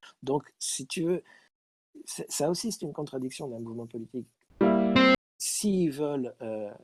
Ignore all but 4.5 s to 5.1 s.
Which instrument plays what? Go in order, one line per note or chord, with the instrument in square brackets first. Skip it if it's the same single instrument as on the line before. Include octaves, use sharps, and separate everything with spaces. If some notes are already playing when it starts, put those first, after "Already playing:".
[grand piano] G3 A#3 E4
[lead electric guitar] C4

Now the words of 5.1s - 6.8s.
S'ils veulent,